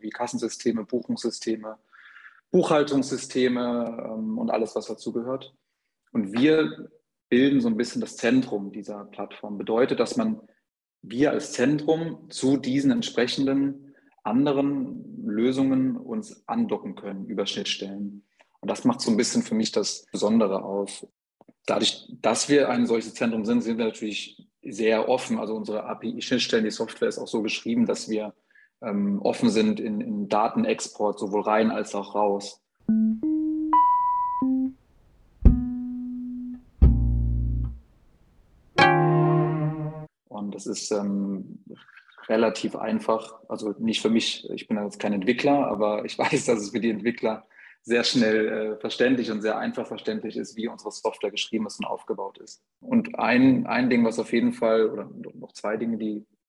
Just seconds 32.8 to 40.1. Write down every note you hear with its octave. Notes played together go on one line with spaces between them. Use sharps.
A3
D#4
B5
C4
B3
A#1 C4
D#3 C#4 F4 G4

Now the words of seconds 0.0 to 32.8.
äh, wie Kassensysteme, Buchungssysteme, Buchhaltungssysteme ähm, und alles, was dazugehört. Und wir bilden so ein bisschen das Zentrum dieser Plattform. Bedeutet, dass man wir als Zentrum zu diesen entsprechenden anderen Lösungen uns andocken können über Schnittstellen. Und das macht so ein bisschen für mich das Besondere aus dadurch, dass wir ein solches Zentrum sind, sind wir natürlich sehr offen. Also unsere API-Schnittstellen, die Software ist auch so geschrieben, dass wir ähm, offen sind in, in Datenexport, sowohl rein als auch raus.